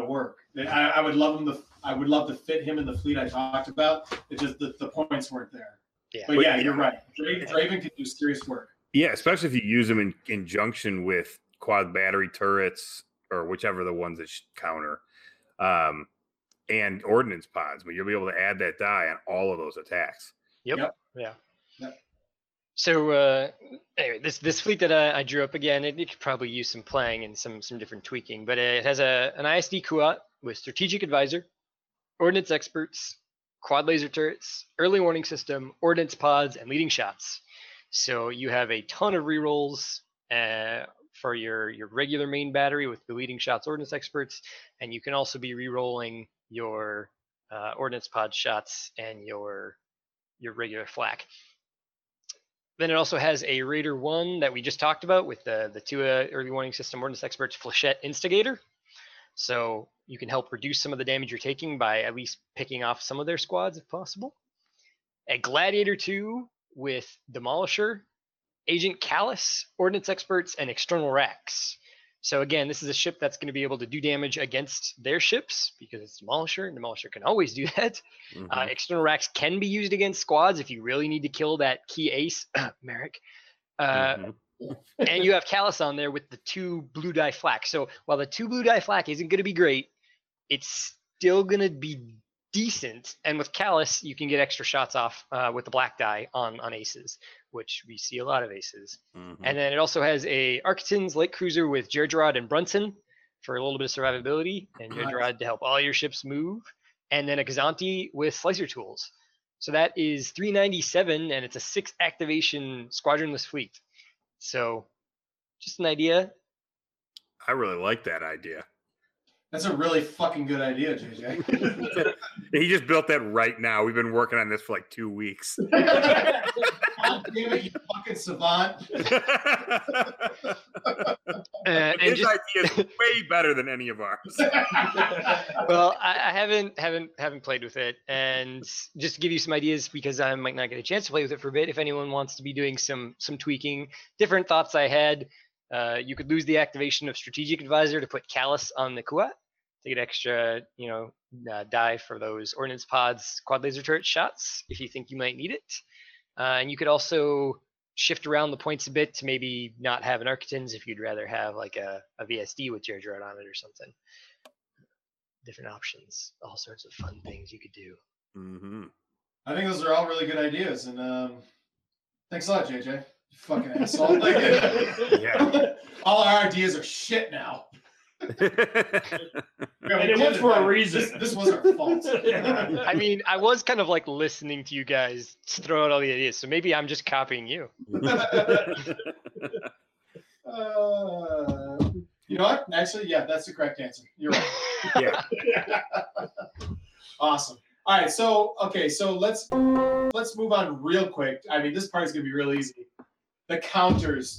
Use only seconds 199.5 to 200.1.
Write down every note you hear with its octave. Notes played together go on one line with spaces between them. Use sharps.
C4
C4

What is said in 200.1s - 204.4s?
let's move on real quick. I mean, this part is gonna be real easy. The counters